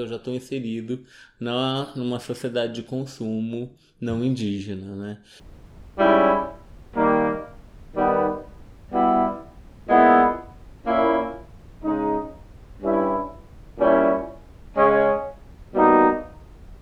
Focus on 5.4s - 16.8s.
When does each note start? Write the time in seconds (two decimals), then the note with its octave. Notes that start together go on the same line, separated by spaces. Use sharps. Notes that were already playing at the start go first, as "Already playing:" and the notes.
5.99 G#2 G3 C#4 E4
6.96 D#3 G3 A#3
7.94 D#3 G3 B3 D#4
8.92 B2 G3 B3 E4
9.89 A#2 G#3 B3 E4
10.87 A#2 A#3 C#4 E4
11.84 C#3 G#3 D#4
12.82 G2 G3 C#4 E4
13.79 A#2 G3 C#4 E4
14.77 C#3 G#3 C#4
15.75 B2 G3 A#3 D#4